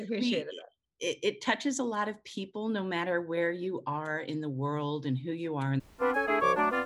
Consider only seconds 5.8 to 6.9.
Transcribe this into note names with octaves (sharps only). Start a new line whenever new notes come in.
B3 C4 D4 F4 B4
C#4 A4 G#5
A3 D4 E4 G#4
C2 F3 C#5 C#6 D6
F#3 A3 D4
B3 C4 F4 D5